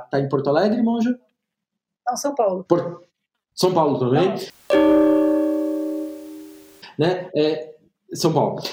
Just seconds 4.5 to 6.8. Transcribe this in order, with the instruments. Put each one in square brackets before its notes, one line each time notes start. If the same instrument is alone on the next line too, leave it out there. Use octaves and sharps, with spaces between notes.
[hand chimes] D#4 G4 C#5 D5